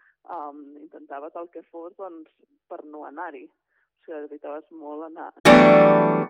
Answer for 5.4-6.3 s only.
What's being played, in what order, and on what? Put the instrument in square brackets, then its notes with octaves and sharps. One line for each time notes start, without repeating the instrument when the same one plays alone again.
[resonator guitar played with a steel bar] E3 F#3 G3 A3 B3 D4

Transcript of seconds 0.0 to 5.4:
um, intentaves el que fos, doncs, per no anar-hi. O sigui, evitaves molt anar...